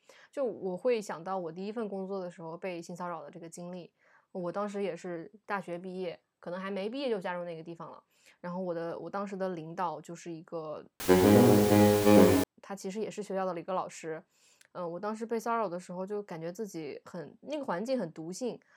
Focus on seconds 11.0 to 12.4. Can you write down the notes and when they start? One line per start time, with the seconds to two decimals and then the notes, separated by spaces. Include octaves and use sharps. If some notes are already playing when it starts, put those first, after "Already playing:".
11.08 F#2
11.23 G#2
11.35 B2
11.48 G#2
11.70 G#2
12.05 G#2
12.16 F#2